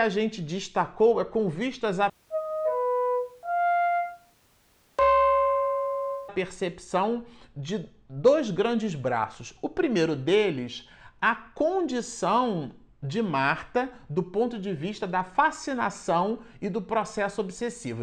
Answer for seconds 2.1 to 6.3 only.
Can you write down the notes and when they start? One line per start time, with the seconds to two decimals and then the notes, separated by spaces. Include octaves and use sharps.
2.33 D#5
2.66 B4
3.46 F5
4.99 C#5 C6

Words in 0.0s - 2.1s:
a gente destacou é com vistas à